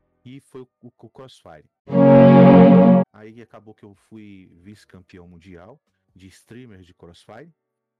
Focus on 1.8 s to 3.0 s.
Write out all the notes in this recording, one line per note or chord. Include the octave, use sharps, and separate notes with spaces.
C#3 F#3 A#3 C#4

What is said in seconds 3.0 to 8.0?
Aí acabou que eu fui vice-campeão mundial de streamer de Crossfire.